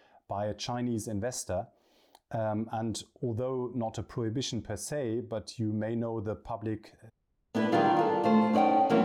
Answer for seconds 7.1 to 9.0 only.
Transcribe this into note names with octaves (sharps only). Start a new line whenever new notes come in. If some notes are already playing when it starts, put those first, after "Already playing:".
B3 D4 E4 A4 B4
D#3 G3 D4 F4 G#4
D4 F4 A4
A3 F4 C5
C#4 D#4 D5 F#5 G5
E3 F#3 A#3 C4 C#4 E4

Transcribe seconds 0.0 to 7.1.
by a Chinese investor. Um, and although not a prohibition per se, but you may know the public